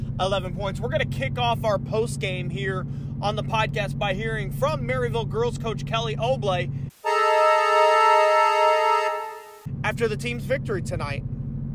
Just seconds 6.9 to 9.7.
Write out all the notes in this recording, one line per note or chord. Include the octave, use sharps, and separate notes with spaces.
G#4 A4 D#5 A5 A#5